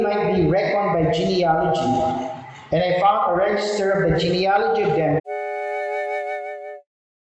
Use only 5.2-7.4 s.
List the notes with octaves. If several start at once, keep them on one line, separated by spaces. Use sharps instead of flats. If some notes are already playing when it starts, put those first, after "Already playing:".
G#4 D5 F#5